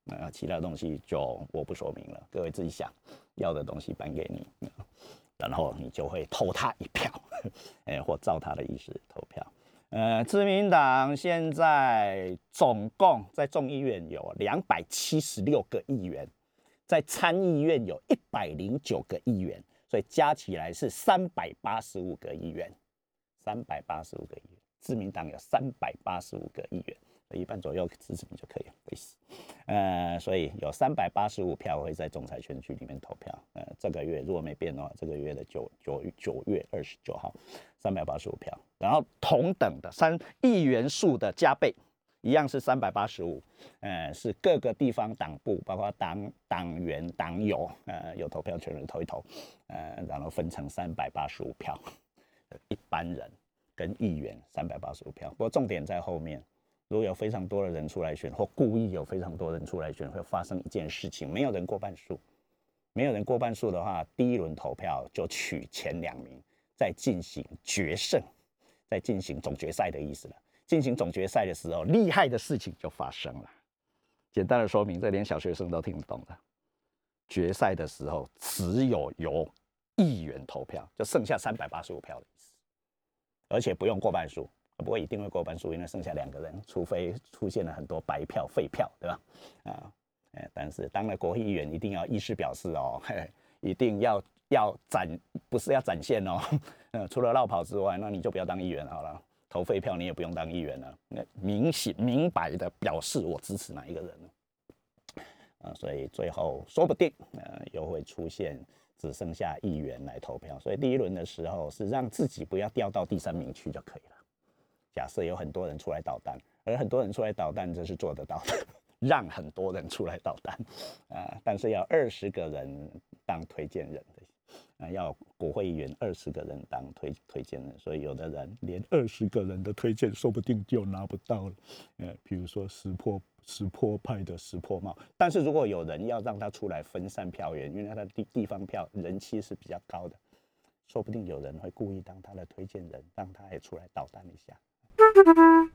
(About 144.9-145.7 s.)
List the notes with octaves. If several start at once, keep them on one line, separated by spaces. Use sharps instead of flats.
A4
G4
E4
E4